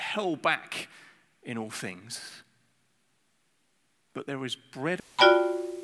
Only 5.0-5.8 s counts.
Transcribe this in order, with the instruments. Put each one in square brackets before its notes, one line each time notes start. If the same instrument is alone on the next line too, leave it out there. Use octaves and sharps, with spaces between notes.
[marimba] F4 F#4 D5 G5 A5 B5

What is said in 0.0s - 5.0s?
held back in all things. But there is bread